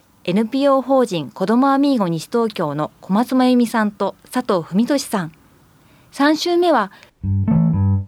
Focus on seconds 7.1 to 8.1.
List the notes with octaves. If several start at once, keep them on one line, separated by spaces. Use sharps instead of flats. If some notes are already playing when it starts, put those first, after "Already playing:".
G2
E3 A3
G2